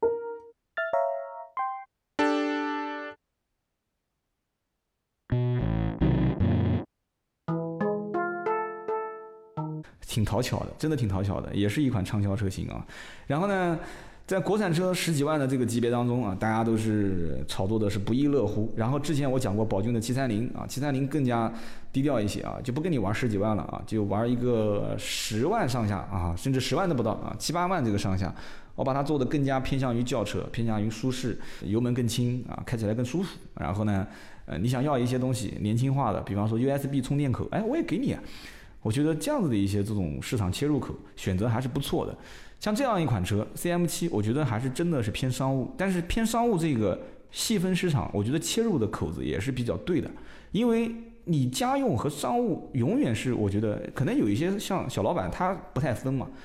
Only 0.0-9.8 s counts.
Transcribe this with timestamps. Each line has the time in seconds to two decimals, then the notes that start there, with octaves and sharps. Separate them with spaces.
0.02 A#4
0.77 E5 F6 A6
0.93 C#5 E5 F5 A#5
1.57 G5 C6
2.19 D4 G4 A4 A5
5.32 B2
5.61 A1
6.01 B1 C3 D#3 F#3
6.40 F#2 A#2 D3
7.48 E3
7.81 G#3
8.14 F4
8.46 A4
8.88 A4
9.57 D#3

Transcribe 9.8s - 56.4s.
挺讨巧的，真的挺讨巧的，也是一款畅销车型啊，然后呢。在国产车十几万的这个级别当中啊，大家都是炒作的是不亦乐乎。然后之前我讲过宝骏的七三零啊，七三零更加低调一些啊，就不跟你玩十几万了啊，就玩一个十万上下啊，甚至十万都不到啊，七八万这个上下，我把它做的更加偏向于轿车，偏向于舒适，油门更轻啊，开起来更舒服。然后呢，呃，你想要一些东西年轻化的，比方说 USB 充电口，哎，我也给你啊。我觉得这样子的一些这种市场切入口选择还是不错的。像这样一款车，CM7，我觉得还是真的是偏商务，但是偏商务这个 细分市场，我觉得切入的口子也是比较对的，因为你家用和商务永远是，我觉得可能有一些像小老板他不太分嘛，